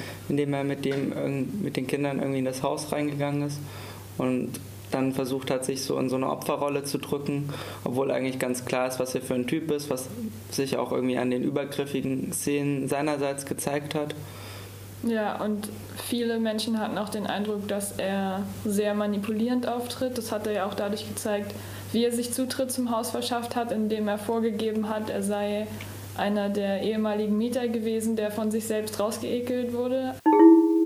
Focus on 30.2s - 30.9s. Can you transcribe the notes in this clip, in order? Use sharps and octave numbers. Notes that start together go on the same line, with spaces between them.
D#4
G#4
E4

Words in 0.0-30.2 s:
indem er mit, dem, mit den Kindern irgendwie in das Haus reingegangen ist. Und dann versucht hat, sich so in so eine Opferrolle zu drücken, obwohl eigentlich ganz klar ist, was er für ein Typ ist, was sich auch irgendwie an den übergriffigen Szenen seinerseits gezeigt hat. Ja, und viele Menschen hatten auch den Eindruck, dass er sehr manipulierend auftritt. Das hat er ja auch dadurch gezeigt, wie er sich Zutritt zum Haus verschafft hat, indem er vorgegeben hat, er sei einer der ehemaligen Mieter gewesen, der von sich selbst rausgeekelt wurde.